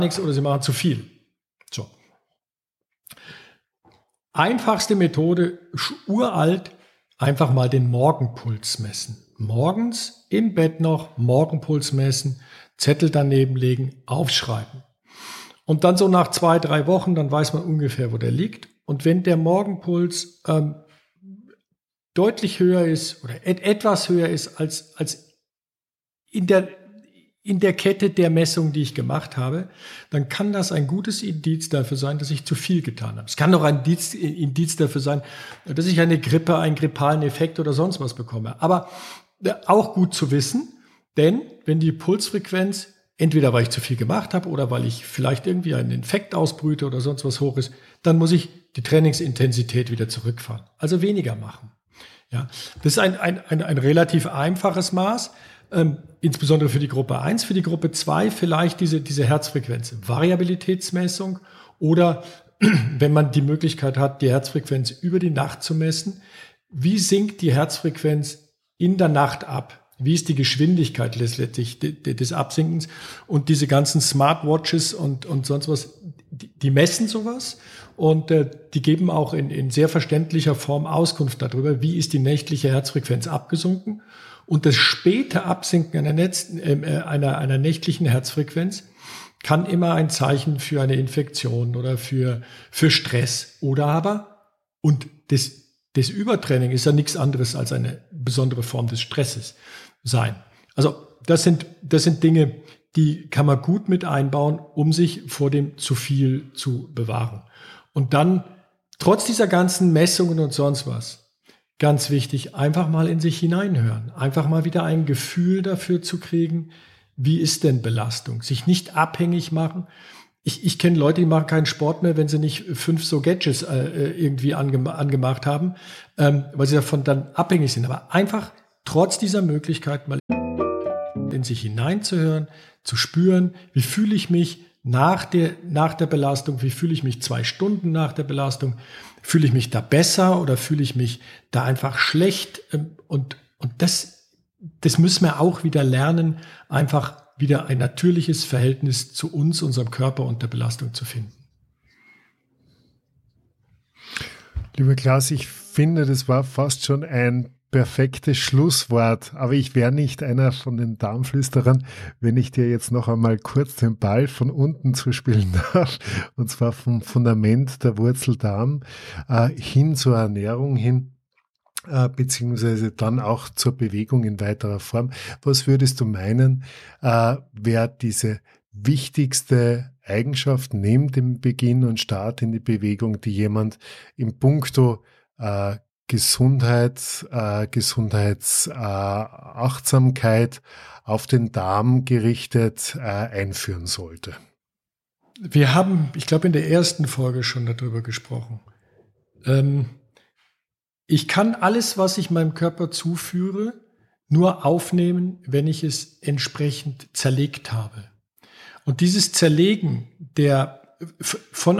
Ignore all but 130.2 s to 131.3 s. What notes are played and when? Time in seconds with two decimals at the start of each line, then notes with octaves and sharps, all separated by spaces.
130.29 E2 B3 C5 E5 A5 D#7
130.58 E4 F#4 A#4 D5 D6
130.86 D5 F#5
131.15 G#2 C#3